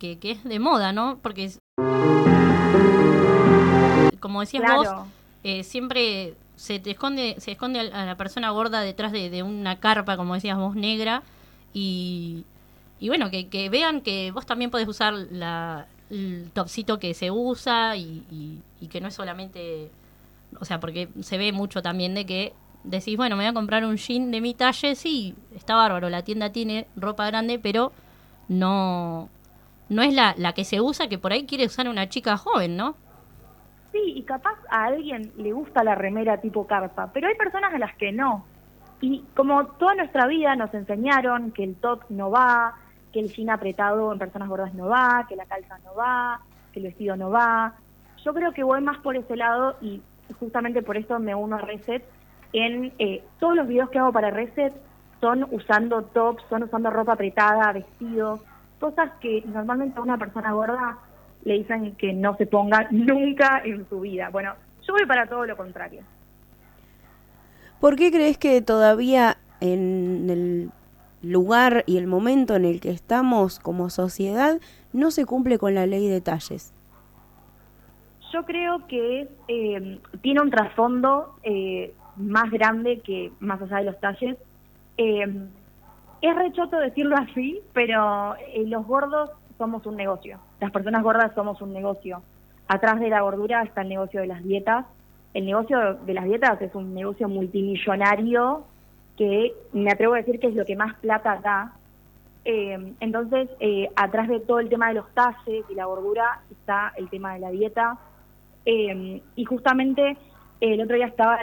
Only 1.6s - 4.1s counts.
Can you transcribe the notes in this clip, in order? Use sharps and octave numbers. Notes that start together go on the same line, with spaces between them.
C3 G#4
D#3
F2
F2
G3
D#3
C3 G4
F2
C4
C3
D#3